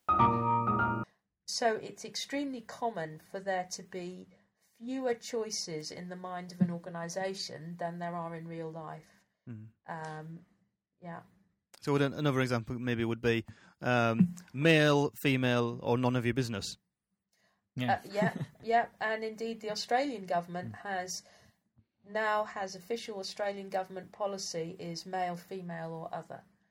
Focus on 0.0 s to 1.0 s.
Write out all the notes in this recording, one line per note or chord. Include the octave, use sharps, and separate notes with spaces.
D#6
A#2 A#5 D6
G#3 D#6
F6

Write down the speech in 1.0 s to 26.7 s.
So it's extremely common for there to be fewer choices in the mind of an organisation than there are in real life. Um, yeah. So would an- another example maybe would be um, male, female, or none of your business. Yeah. Uh, yeah, yeah, and indeed, the Australian government has now has official Australian government policy is male, female, or other.